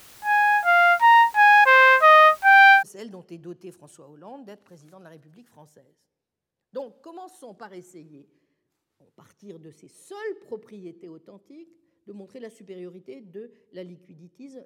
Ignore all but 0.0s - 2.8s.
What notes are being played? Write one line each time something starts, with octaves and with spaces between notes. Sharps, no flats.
G#5
F5
A#5
G#5
C5
D#5
G5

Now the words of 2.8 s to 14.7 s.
celle dont est doté François Hollande d'être président de la République française. Donc commençons par essayer, à partir de ces seules propriétés authentiques, de montrer la supériorité de la liquiditisme,